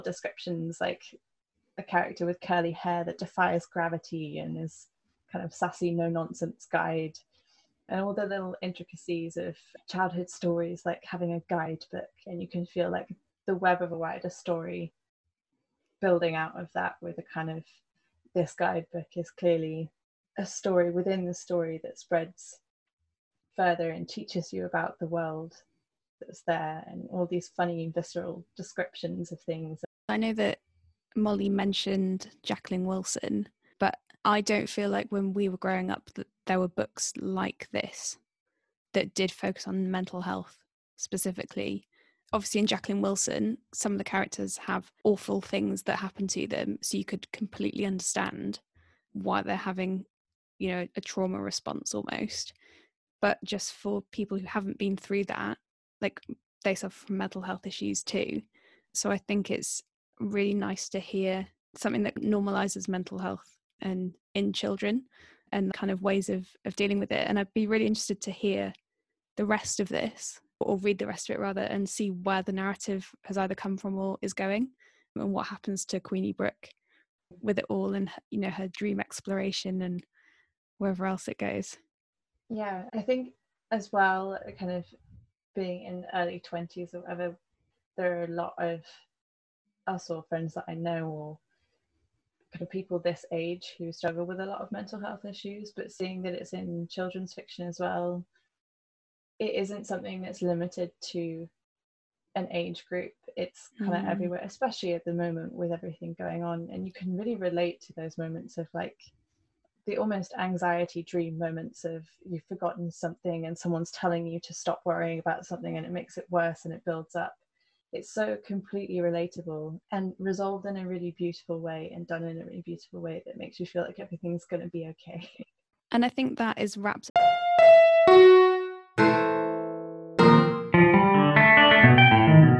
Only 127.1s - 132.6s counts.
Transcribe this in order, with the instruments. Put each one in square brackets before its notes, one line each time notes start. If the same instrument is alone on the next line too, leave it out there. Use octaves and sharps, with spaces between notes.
[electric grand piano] F5
E5
F#4
[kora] E3 A3 C5
[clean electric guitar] D#2 A#2 F3 [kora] C4 A#4
[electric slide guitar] F3
G3
D3
A3
D4
A3
B2
G5
A2
D#3
B2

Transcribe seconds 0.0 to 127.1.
descriptions, like a character with curly hair that defies gravity and is kind of sassy, no nonsense guide, and all the little intricacies of childhood stories, like having a guidebook, and you can feel like the web of a wider story building out of that with a kind of this guidebook is clearly a story within the story that spreads further and teaches you about the world that's there and all these funny visceral descriptions of things. I know that Molly mentioned Jacqueline Wilson, but I don't feel like when we were growing up that there were books like this that did focus on mental health specifically. Obviously, in Jacqueline Wilson, some of the characters have awful things that happen to them, so you could completely understand why they're having, you know, a trauma response almost. But just for people who haven't been through that like they suffer from mental health issues too. So i think it's really nice to hear something that normalizes mental health and in children and kind of ways of of dealing with it. And i'd be really interested to hear the rest of this or read the rest of it rather and see where the narrative has either come from or is going and what happens to queenie brooke with it all and you know her dream exploration and wherever else it goes. Yeah, I think as well, kind of being in early 20s or whatever, there are a lot of us or friends that I know or kind of people this age who struggle with a lot of mental health issues, but seeing that it's in children's fiction as well, it isn't something that's limited to an age group. It's kind of mm. everywhere, especially at the moment with everything going on. And you can really relate to those moments of like the almost anxiety dream moments of you've forgotten something and someone's telling you to stop worrying about something and it makes it worse and it builds up. It's so completely relatable and resolved in a really beautiful way and done in a really beautiful way that makes you feel like everything's going to be okay. And I think that is wrapped